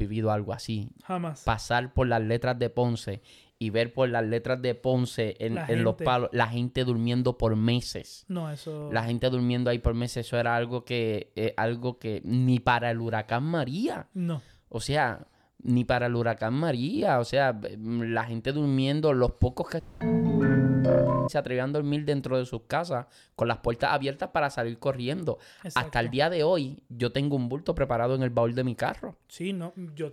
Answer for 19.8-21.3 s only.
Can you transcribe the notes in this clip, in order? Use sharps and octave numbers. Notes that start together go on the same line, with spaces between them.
A2 E3 F3 A#3 A4
A3 C#4 G#4
G2 C3 C4 F#6 A6
F4 C5 D5 D#5
B5 C6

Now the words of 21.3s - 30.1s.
se atrevían a dormir dentro de sus casas, con las puertas abiertas para salir corriendo. Exacto. Hasta el día de hoy, yo tengo un bulto preparado en el baúl de mi carro. Sí, no. Yo